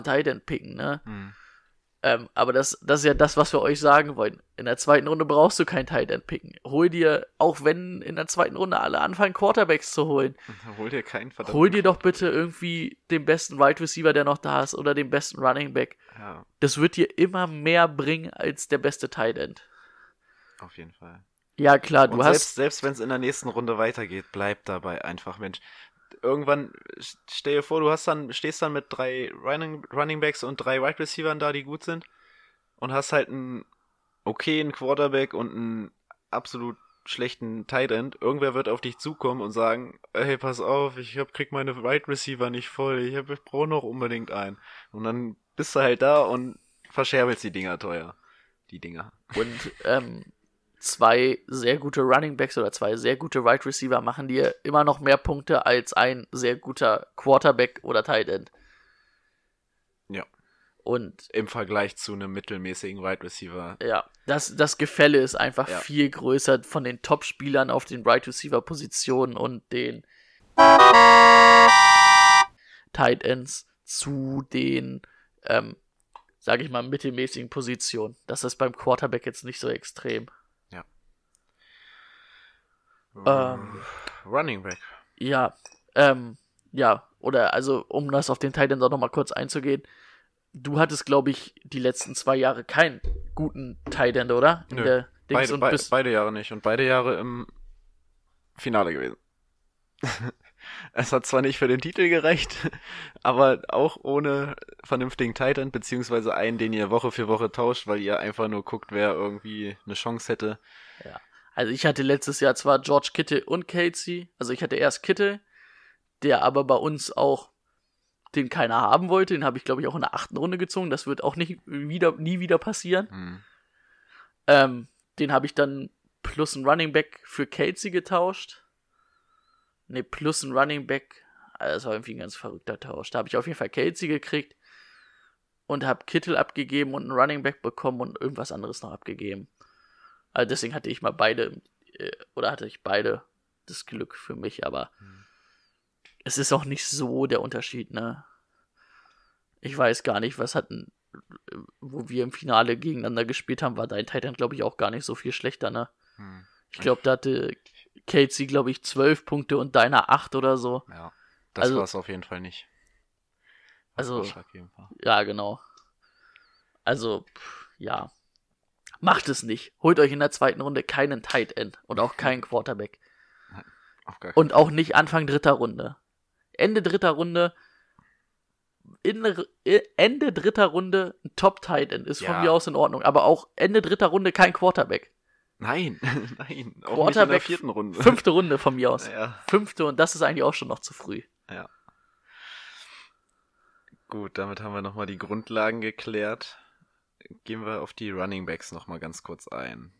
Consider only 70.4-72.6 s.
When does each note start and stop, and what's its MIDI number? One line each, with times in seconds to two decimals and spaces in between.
70.58 70.76 61
70.58 70.76 64
70.58 70.76 79
70.79 70.91 66
70.79 70.91 67
70.79 70.91 71
70.79 70.91 75
70.79 70.91 87
70.93 71.67 58
70.93 71.67 73
70.93 71.67 82
70.93 71.67 83
71.67 72.41 79
71.67 72.41 82
71.67 72.41 83
71.67 72.41 86